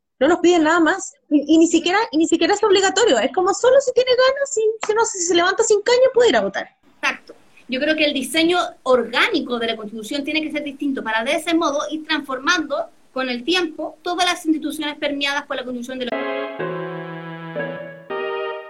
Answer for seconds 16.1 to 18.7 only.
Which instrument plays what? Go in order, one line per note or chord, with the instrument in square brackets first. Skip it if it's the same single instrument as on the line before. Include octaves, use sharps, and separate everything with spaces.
[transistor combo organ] C#4 G#4 C5 [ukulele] E5
[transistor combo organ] E3 [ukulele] F#4 C5 C#5
[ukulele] C#5 D5
[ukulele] G4 [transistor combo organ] A#4 D#5